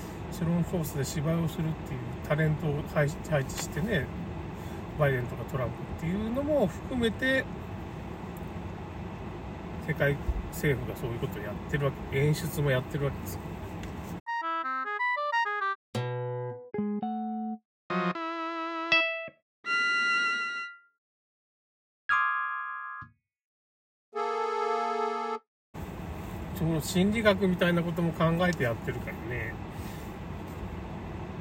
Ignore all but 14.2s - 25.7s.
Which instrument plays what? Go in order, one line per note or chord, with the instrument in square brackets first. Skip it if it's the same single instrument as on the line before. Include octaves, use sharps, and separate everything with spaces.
[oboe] A#5
E4
C4
G#4
B5
D5
A#5
G#4
G4
[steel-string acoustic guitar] B2
[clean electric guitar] G#3 G#4
A3 F#5
[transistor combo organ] F3 F#3 D#5
E4
[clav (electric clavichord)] E5
[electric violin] F6 B6
[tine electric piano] C6 D6 D#6 F6 G#6
[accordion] A#3 G#4 A4